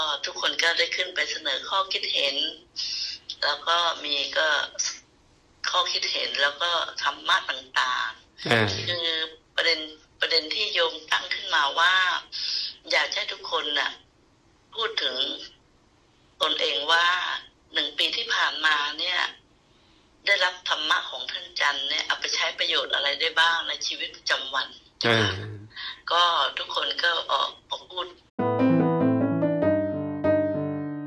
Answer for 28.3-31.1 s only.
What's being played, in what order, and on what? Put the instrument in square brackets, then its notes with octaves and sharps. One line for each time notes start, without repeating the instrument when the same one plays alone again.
[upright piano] A2 B3
C4
E3
B3
A2 C4
C#4
E3
D4
G2 D#4
D3
G2 D#4
D3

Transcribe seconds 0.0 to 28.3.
ทุกคนก็ได้ขึ้นไปเสนอข้อคิดเห็นแล้วก็มีก็ข้อคิดเห็นแล้วก็ธรรมะต่างๆอ่าคือประเด็นประเด็นที่โยมตั้งขึ้นมาว่าอยากให้ทุกคนน่ะพูดถึงตนเองว่าหนึ่งปีที่ผ่านมาเนี่ยได้รับธรรมะของท่านจันเนี่ยเอาไปใช้ประโยชน์อะไรได้บ้างในชีวิตประจำวันก็ทุกคนก็ออกออกพูด